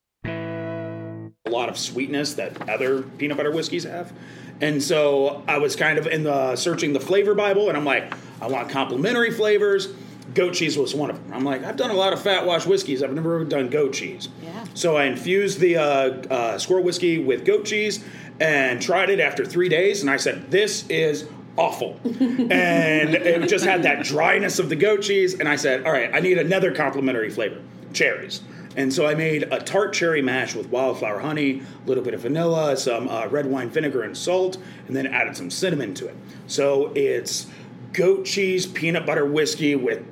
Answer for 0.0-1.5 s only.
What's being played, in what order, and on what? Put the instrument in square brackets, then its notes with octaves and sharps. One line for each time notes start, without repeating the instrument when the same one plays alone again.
[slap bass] A2 E3 [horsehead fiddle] B4 E5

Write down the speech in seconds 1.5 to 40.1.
lot of sweetness that other peanut butter whiskeys have. And so I was kind of in the searching the flavor Bible, and I'm like, I want complementary flavors. Goat cheese was one of them. I'm like, I've done a lot of fat wash whiskeys. I've never done goat cheese. Yeah. So I infused the uh, uh, squirrel whiskey with goat cheese and tried it after three days, and I said, "This is awful." and it just had that dryness of the goat cheese, and I said, "All right, I need another complementary flavor, cherries." And so I made a tart cherry mash with wildflower honey, a little bit of vanilla, some uh, red wine vinegar, and salt, and then added some cinnamon to it. So it's goat cheese peanut butter whiskey with